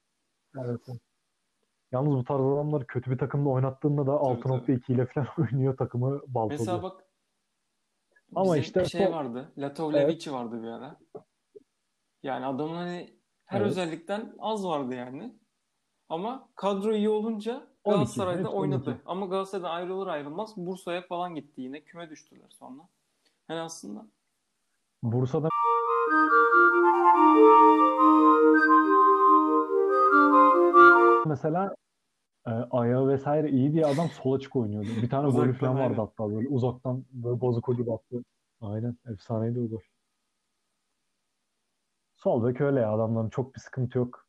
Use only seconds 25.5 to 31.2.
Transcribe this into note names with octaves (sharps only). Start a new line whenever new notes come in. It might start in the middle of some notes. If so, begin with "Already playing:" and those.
Already playing: A#5 D6
A#4
A#4 C6 D#6
D#4 D#6 G6
A#4 D6 F6
F4 D6 F6
F4 A#5 D6
A5 C6
F4 G5 A#5
A5 C6
D#4 A#5 D6
A4
D#4
C5
D#4 C6 D#6
A#4
D#4
D#6 G6
D#4
C6 D#6
G4
G4
D#4
A#4
G4
C5 D#6 G6
D4 D6 F6
C5 C6 D#6
F4
F4 D6 F6
C6
A#4 A#5 D6
A#5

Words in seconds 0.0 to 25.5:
Evet, evet. Yalnız bu tarz adamlar kötü bir takımda oynattığında da Tabii tabii. 6.2 ile falan oynuyor takımı Mesela baltalıyor. bak Ama işte şey so vardı. evet, Latovlevic'i vardı bir ara. Yani adamın hani her evet. özellikten az vardı yani. Ama kadro iyi olunca 12. Galatasaray'da Hepsi 12. oynadı. Ama Galatasaray'dan ayrılır ayrılmaz Bursa'ya falan gitti yine. Küme düştüler sonra. Hani aslında Bursa'da